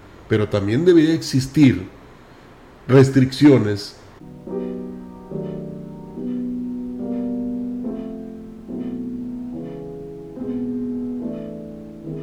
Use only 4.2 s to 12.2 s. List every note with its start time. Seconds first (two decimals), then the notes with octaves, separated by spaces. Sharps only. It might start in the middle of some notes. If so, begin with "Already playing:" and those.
Already playing: D3 F#3 B3 D#4
4.47 F#3 B3 D#4 G4
5.31 D#3 F#3 A3 D4 G4
6.15 B2 F#3 B3 D#4 G4
6.99 B2 G3 A#3
7.83 F3 A3 C4
8.68 B2 F#3 A3 C4 E4
9.52 C#3 E3 G#3 C#4
10.36 B2 G#3 C4
11.20 E3 A3 D4
12.04 D#3 G#3 C4 E4